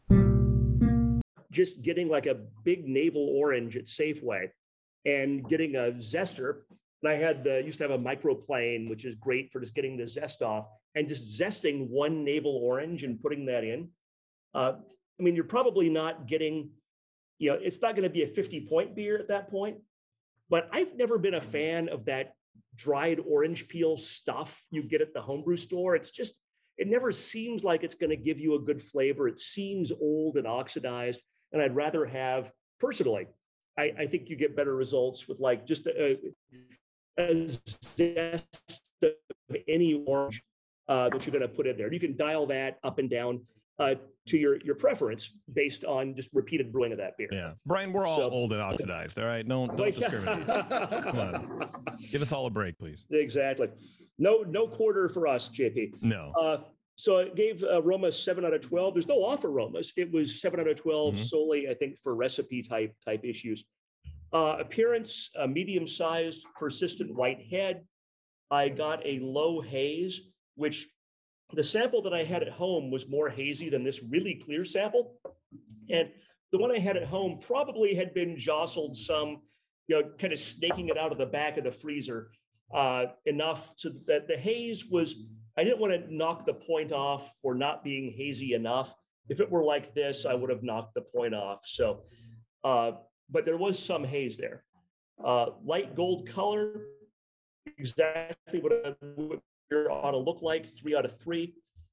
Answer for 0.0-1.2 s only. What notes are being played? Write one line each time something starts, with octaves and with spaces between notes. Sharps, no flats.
C2 A#2 G3
A#3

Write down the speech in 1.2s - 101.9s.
just getting like a big navel orange at Safeway and getting a zester. And I had the used to have a microplane, which is great for just getting the zest off and just zesting one navel orange and putting that in. Uh, I mean, you're probably not getting, you know, it's not going to be a 50 point beer at that point. But I've never been a fan of that dried orange peel stuff you get at the homebrew store. It's just, it never seems like it's going to give you a good flavor. It seems old and oxidized. And I'd rather have, personally, I, I think you get better results with like just a, a zest of any orange uh, that you're going to put in there. You can dial that up and down uh, to your your preference based on just repeated brewing of that beer. Yeah, Brian, we're all so, old and oxidized. All right, don't don't discriminate. Come on, give us all a break, please. Exactly. No no quarter for us, JP. No. Uh, so it gave uh, Roma seven out of twelve. There's no off aromas. It was seven out of 12 mm-hmm. solely, I think, for recipe type type issues. Uh, appearance: a medium sized, persistent white head. I got a low haze, which the sample that I had at home was more hazy than this really clear sample. And the one I had at home probably had been jostled some, you know, kind of snaking it out of the back of the freezer uh, enough so that the haze was, I didn't want to knock the point off for not being hazy enough. If it were like this, I would have knocked the point off. So, uh, but there was some haze there. Uh, light gold color, exactly what ought to look like, three out of three.